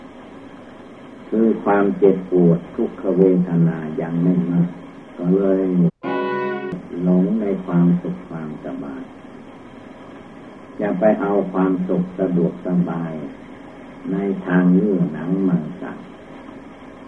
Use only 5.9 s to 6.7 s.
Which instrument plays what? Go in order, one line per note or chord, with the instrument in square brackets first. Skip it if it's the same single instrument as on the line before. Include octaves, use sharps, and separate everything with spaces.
[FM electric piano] C#3 G3 G#3 [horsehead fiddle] F#4 [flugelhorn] B4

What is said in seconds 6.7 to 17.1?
หลงในความสุขความสบายจะไปเอาความสุขสะดวกสบายในทางเนื้อหนังมังสัง